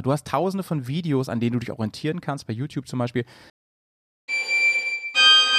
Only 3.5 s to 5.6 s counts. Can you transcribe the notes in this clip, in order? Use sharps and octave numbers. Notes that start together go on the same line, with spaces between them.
D7
D#6 G6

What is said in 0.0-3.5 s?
Du hast tausende von Videos, an denen du dich orientieren kannst, bei YouTube zum Beispiel.